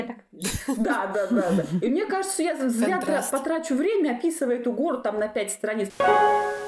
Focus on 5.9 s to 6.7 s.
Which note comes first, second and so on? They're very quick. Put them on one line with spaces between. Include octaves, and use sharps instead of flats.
C#5 F#5 G#4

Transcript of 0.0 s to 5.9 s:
я так Да, да, да, да. И мне кажется, я зря потрачу время, описывая эту гору там на пять страниц.